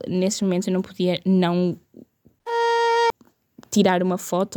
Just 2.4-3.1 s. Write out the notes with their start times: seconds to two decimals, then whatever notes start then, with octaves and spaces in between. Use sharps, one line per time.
2.50 A#4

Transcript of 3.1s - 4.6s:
tirar uma foto